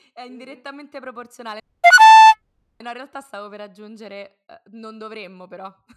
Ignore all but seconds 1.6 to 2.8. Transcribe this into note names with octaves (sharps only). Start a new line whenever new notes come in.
F5
F#6
A5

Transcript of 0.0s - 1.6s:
è mhm. indirettamente proporzionale.